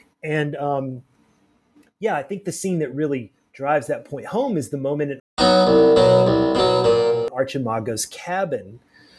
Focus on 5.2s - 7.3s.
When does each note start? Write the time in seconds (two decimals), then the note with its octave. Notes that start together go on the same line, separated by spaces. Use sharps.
5.38 F#3 B3 D#4 F#4
5.67 C2
5.96 B2 F#3
6.27 C2
6.55 B2 F#3
6.84 A#2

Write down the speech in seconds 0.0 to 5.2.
And um, yeah, I think the scene that really drives that point home is the moment in